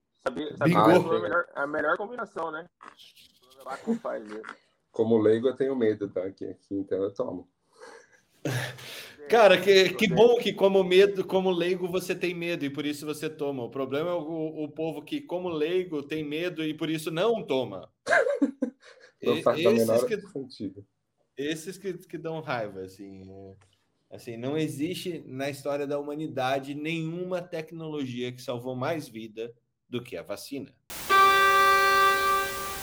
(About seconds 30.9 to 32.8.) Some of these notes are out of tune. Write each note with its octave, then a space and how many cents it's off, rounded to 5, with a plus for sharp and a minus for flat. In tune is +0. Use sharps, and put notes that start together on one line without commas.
G4 -5 C#5 +0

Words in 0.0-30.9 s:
Sabia, sabia a melhor, a melhor combinação, né? Como leigo, eu tenho medo, tá? Aqui, aqui então eu tomo. Cara, que, que bom que como medo, como leigo você tem medo e por isso você toma. O problema é o, o povo que como leigo tem medo e por isso não toma. não faz esses que, sentido. Esses que, que dão raiva, assim. É. Assim, não existe na história da humanidade nenhuma tecnologia que salvou mais vida do que a vacina.